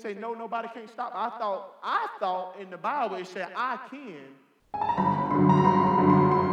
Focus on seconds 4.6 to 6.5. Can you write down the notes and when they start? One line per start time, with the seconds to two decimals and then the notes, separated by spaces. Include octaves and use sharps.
4.74 G#5
4.81 A5
4.89 A#5
4.97 G1 B5
5.31 F#2 D3 C6
5.49 A#5
5.57 B5
5.64 G1 C6
5.86 B5
5.98 F#2 D3
6.10 C6
6.31 C6